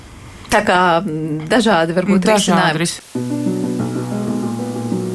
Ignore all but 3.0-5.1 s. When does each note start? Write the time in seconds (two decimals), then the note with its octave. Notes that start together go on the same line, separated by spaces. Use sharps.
3.15 B2
3.30 D4
3.46 F#3
3.63 B2
3.79 B1
3.95 B2
4.11 G#3
4.27 B1
4.43 A#2
4.59 B3
4.75 A#2
4.92 F#3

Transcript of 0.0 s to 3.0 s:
Tā kā dažādi varbūt dažādi risinājumi